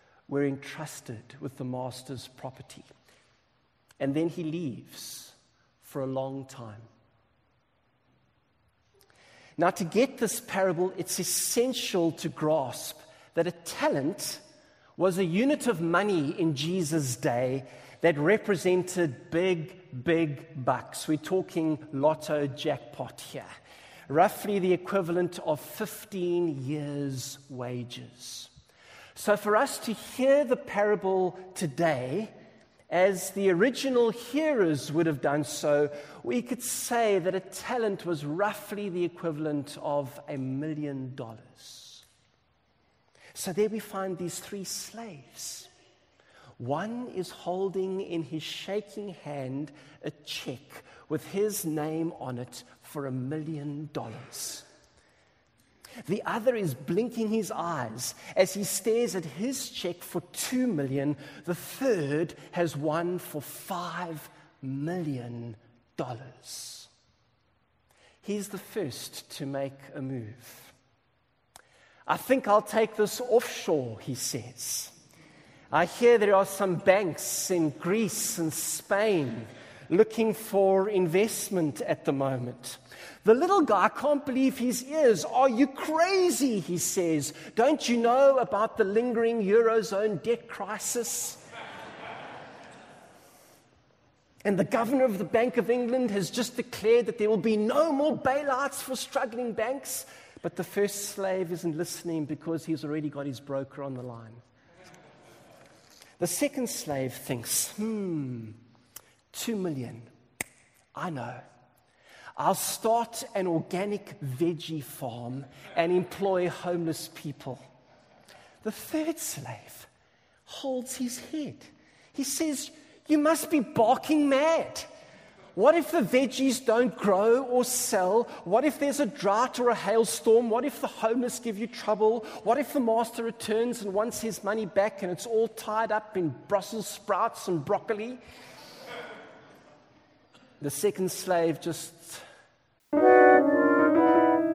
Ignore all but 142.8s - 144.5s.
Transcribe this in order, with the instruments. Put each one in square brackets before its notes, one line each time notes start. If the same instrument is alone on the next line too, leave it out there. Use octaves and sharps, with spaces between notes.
[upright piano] D4
[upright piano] D#4 [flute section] F#4 B4 D5 F#5
[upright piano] D#4
D4
C#4
[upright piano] D4 [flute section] F4 A#4 D5
[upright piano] D4
D#4
[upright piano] E4 [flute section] B4 D5 F#5 B5
[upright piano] D#4
E4